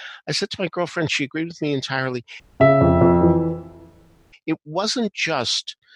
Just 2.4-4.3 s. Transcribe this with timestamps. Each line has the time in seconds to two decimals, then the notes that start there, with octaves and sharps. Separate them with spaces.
2.60 C#3 E5
2.81 F2
3.01 F2
3.21 E3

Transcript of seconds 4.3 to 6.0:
It wasn't just